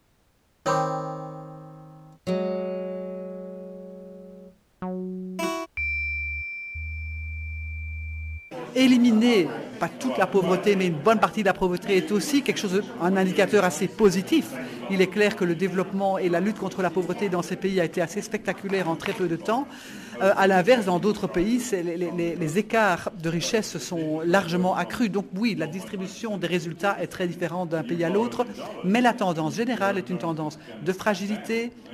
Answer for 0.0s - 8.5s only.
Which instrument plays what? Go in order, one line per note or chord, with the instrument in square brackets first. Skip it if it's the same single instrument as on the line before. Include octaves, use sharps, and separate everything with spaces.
[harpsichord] D#3 C4 [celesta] C#5 B5 D6
[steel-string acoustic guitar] F#3 G#3
[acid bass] F#3
[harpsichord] E4 F#4
[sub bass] D2 [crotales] D7
[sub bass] D#2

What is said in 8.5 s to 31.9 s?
éliminé, pas toute la pauvreté, mais une bonne partie de la pauvreté est aussi quelque chose, un indicateur assez positif. Il est clair que le développement et la lutte contre la pauvreté dans ces pays a été assez spectaculaire en très peu de temps. Euh, à l'inverse, dans d'autres pays, les, écarts de richesse sont largement accrus. Donc oui, la distribution des résultats est très différente d'un pays à l'autre, mais la tendance générale est une tendance de fragilité,